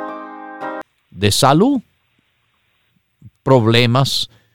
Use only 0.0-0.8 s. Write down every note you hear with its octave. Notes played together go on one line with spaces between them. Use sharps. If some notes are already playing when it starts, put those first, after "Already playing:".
Already playing: G#3 C4 D#4
D6
G3 C4 D#4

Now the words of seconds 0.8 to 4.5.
de salud, problemas